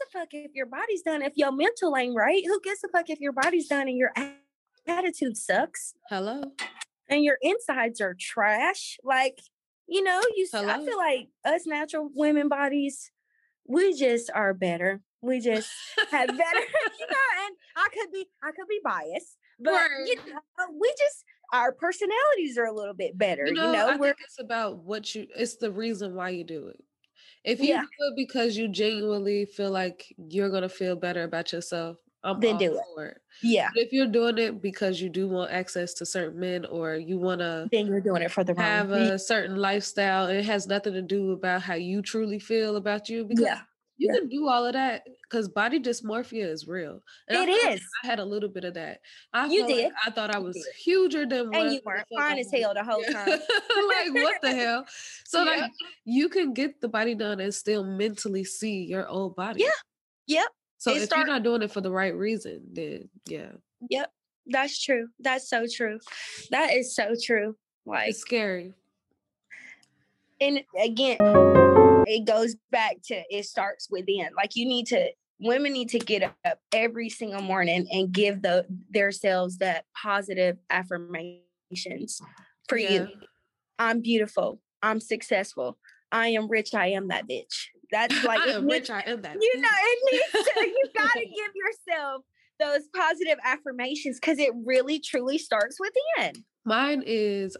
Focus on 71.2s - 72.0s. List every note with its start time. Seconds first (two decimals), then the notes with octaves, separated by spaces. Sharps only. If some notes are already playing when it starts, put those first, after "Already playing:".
Already playing: G#3 D#5
71.34 F#2 C#5
71.55 F#2 C5
71.76 C4 A4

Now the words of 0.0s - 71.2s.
a fuck if your body's done if your mental ain't right? Who gives a fuck if your body's done and your a- attitude sucks hello and your insides are trash? Like, you know, you s- I Hello? feel like us natural women bodies, we just are better. We just have better, you know, and I could be I could be biased, but you know, we just our personalities are a little bit better. you know, I we're think it's about what you it's the reason why you do it if you Yeah. do it because you genuinely feel like you're gonna feel better about yourself i'm Then do it. it yeah, But if you're doing it because you do want access to certain men or you want to then you're doing it for the wrong have a certain lifestyle, it has nothing to do about how you truly feel about you because Yeah, you yeah. can do all of that because body dysmorphia is real. And I it like is. I had a little bit of that. I You felt like did. I thought I was huger than what And you weren't fine as hell the whole time. like what the hell? So Yeah. like you can get the body done and still mentally see your old body. Yeah. Yep. So It if start- you're not doing it for the right reason, then yeah, Yep. That's true. That's so true. That is so true. Like, it's scary. and again,